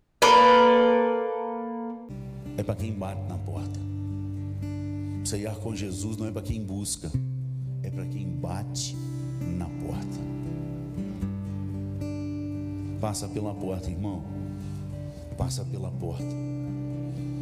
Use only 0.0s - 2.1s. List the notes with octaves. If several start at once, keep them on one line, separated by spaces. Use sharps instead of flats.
A#3 A4 B4 D5